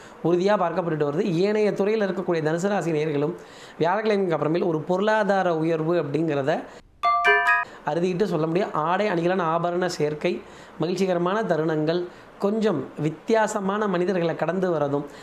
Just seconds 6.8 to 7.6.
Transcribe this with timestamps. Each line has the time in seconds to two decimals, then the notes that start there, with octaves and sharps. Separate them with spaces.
7.03 F5 D6
7.25 G#4 F5 B5 G6 A6 D7
7.46 B5 D#6 G#6 A#6 D#7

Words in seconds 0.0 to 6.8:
உறுதியாக பார்க்கப்பட்டுட்டு வருது. ஏனைய துறையில் இருக்கக்கூடிய தனுசு ராசி நேர்களும் வியாழக்கிழமைக்கு அப்புறமேல் ஒரு பொருளாதார உயர்வு அப்படிங்கிறத